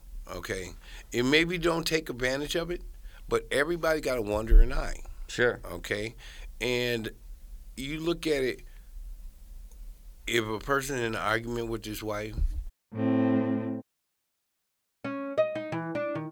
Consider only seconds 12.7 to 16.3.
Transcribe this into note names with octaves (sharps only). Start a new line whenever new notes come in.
A2 C4
C#4
D#5
D#4
E3
D4
D#3